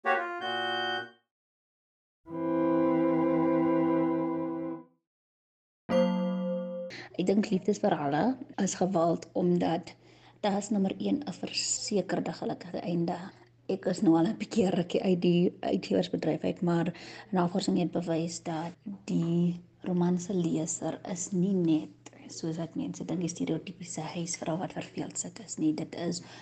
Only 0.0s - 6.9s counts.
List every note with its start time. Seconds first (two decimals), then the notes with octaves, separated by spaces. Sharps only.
0.05 A#3 F#4 G4 C#5
0.17 F4
0.41 A#2 F#4 G6
2.29 E3 C4
5.89 F#3 A#3 C5 D6